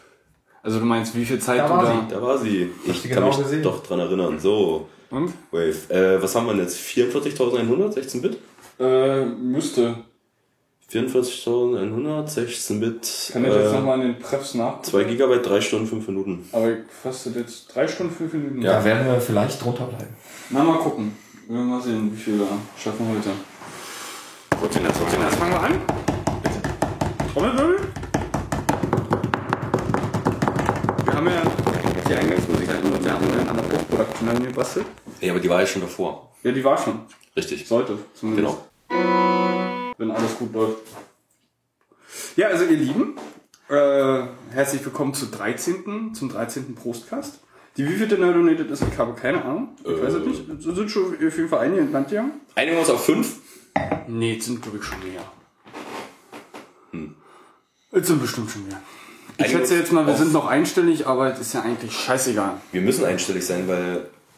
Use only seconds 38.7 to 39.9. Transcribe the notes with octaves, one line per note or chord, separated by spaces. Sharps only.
F#3 B3 E4 F4 C5 B5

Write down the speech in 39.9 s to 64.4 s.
wenn alles gut läuft. Ja, also ihr Lieben, äh, herzlich willkommen zu 13., zum 13. Prostcast. Die wievielte Nerdonated ist, ich habe keine Ahnung. Ich weiß es nicht. Es sind schon auf jeden Fall einige entlang gegangen. Einigen wir uns auf 5. Nee, es sind glaube ich schon mehr. Es sind bestimmt schon mehr. Ich schätze jetzt mal, wir sind noch einstellig, aber es ist ja eigentlich scheißegal. Wir müssen einstellig sein, weil,